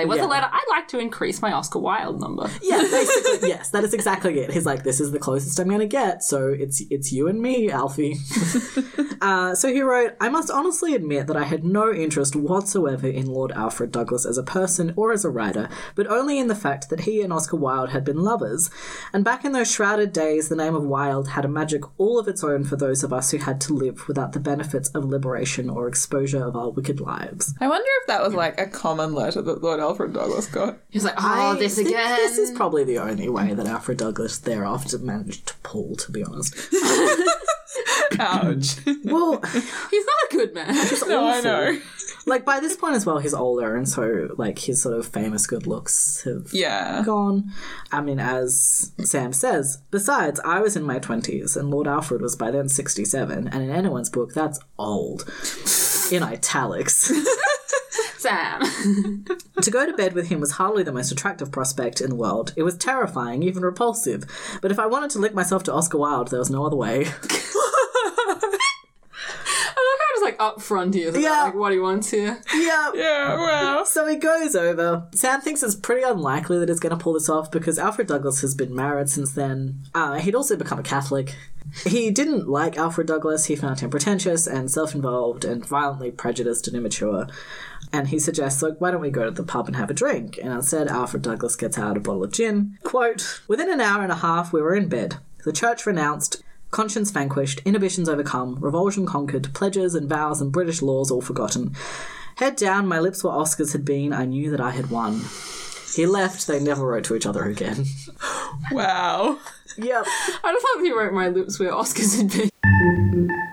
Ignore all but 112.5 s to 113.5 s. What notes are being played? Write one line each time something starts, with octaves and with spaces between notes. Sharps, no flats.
G2 A5
F3
G2
F3
A5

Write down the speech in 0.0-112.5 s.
Was Yeah. the letter, I'd like to increase my Oscar Wilde number. Yeah, basically, yes, that is exactly it. He's like, this is the closest I'm going to get, so it's it's you and me, Alfie. uh, so he wrote, I must honestly admit that I had no interest whatsoever in Lord Alfred Douglas as a person or as a writer, but only in the fact that he and Oscar Wilde had been lovers. And back in those shrouded days, the name of Wilde had a magic all of its own for those of us who had to live without the benefits of liberation or exposure of our wicked lives. I wonder if that was like a common letter that Lord Alfred Douglas got. He's like, oh, I this think again. This is probably the only way that Alfred Douglas thereafter managed to pull, to be honest. Ouch. Well, He's not a good man. no, I know. like by this point as well, he's older, and so like his sort of famous good looks have Yeah. gone. I mean, as Sam says, besides, I was in my twenties, and Lord Alfred was by then sixty-seven, and in anyone's book, that's old. In italics. Sam. To go to bed with him was hardly the most attractive prospect in the world. It was terrifying, even repulsive. But if I wanted to lick myself to Oscar Wilde, there was no other way. I love how it's like up front here. Yeah. Like what he wants here. yeah. Yeah, well. So he goes over. Sam thinks it's pretty unlikely that he's going to pull this off because Alfred Douglas has been married since then. Uh, he'd also become a Catholic. He didn't like Alfred Douglas. He found him pretentious and self involved and violently prejudiced and immature. And he suggests, like, why don't we go to the pub and have a drink? And instead, Alfred Douglas gets out a bottle of gin. Quote Within an hour and a half, we were in bed. The church renounced, conscience vanquished, inhibitions overcome, revulsion conquered, pledges and vows and British laws all forgotten. Head down, my lips were Oscars had been, I knew that I had won. He left, they never wrote to each other again. Wow. yep, I just thought he wrote my lips where Oscars had been.